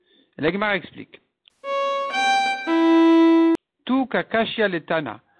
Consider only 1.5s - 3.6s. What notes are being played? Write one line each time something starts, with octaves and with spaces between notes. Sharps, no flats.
C#5
G5
E4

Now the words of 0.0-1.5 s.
L'Agmar explique.